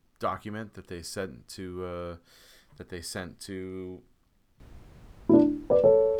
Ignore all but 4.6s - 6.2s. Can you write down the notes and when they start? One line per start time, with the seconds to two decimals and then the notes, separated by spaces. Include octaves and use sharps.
5.29 E4
5.33 D4
5.70 B4 D5
5.84 A4 C#5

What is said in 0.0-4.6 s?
document that they sent to uh, that they sent to